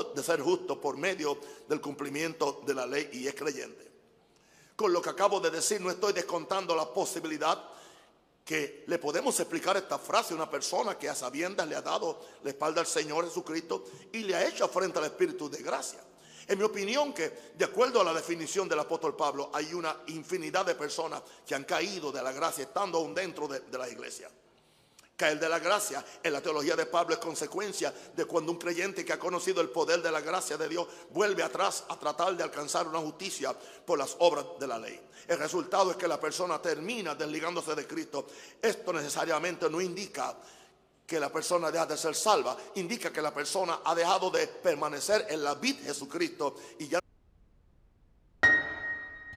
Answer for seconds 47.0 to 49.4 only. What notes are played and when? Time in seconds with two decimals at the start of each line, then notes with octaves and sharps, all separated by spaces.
48.43 A#6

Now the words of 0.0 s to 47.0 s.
de ser justo por medio del cumplimiento de la ley y es creyente. Con lo que acabo de decir, no estoy descontando la posibilidad que le podemos explicar esta frase a una persona que a sabiendas le ha dado la espalda al Señor Jesucristo y le ha hecho frente al Espíritu de gracia. En mi opinión que, de acuerdo a la definición del apóstol Pablo, hay una infinidad de personas que han caído de la gracia estando aún dentro de, la iglesia. Caer de la gracia en la teología de Pablo es consecuencia de cuando un creyente que ha conocido el poder de la gracia de Dios vuelve atrás a tratar de alcanzar una justicia por las obras de la ley. El resultado es que la persona termina desligándose de Cristo. Esto necesariamente no indica que la persona deja de ser salva, indica que la persona ha dejado de permanecer en la vida de Jesucristo y ya